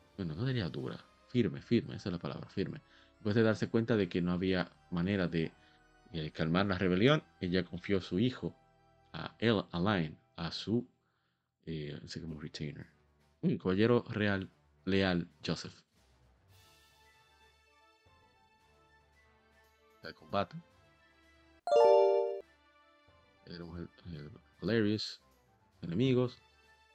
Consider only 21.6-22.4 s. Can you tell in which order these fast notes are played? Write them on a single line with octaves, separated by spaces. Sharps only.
F5 D5 A#4 A5 G4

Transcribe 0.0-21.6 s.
bueno, no diría dura, firme, firme, esa es la palabra, firme. Después de darse cuenta de que no había manera de eh, calmar la rebelión, ella confió a su hijo, a El Alain, a su, eh, retainer, un caballero real, leal, Joseph. El combate.